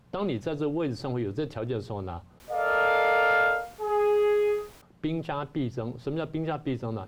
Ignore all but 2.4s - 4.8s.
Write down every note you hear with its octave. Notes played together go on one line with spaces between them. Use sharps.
A4 A#4 D5 D#5 F5
G#4